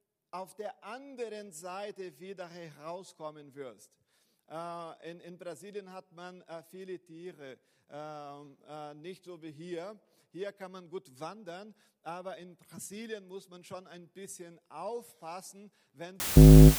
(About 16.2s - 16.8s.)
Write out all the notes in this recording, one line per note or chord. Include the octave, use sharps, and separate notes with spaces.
G#1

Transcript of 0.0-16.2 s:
auf der anderen Seite wieder herauskommen wirst. Äh, in, in, Brasilien hat man äh, viele Tiere, ähm, äh, nicht so wie hier. Hier kann man gut wandern, aber in Brasilien muss man schon ein bisschen aufpassen, wenn